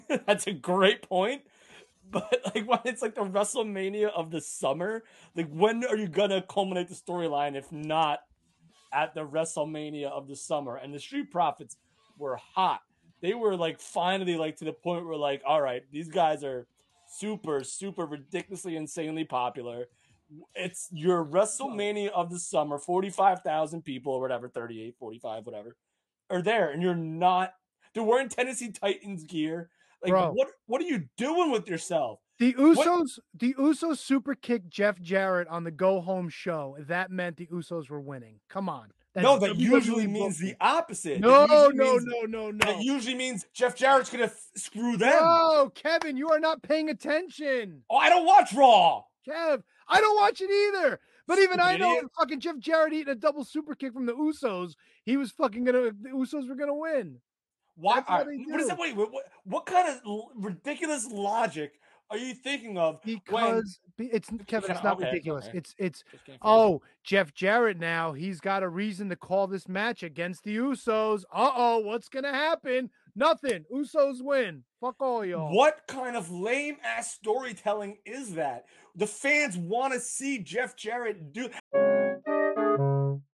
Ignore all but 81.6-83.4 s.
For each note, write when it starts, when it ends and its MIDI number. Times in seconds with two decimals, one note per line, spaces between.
81.75 82.13 49
81.75 82.13 54
81.75 82.13 56
81.75 82.13 60
81.75 82.13 73
82.27 82.50 62
82.27 82.50 67
82.27 82.50 75
82.57 82.77 57
82.57 82.77 62
82.57 82.77 68
82.78 83.12 49